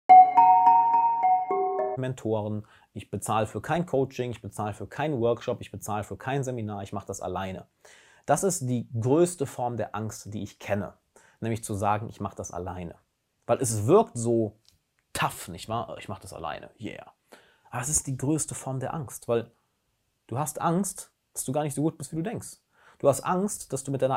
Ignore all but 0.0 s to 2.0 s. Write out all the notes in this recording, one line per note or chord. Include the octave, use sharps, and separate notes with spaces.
F#5
A#5
A#5
A#5
F#5
G4
D#5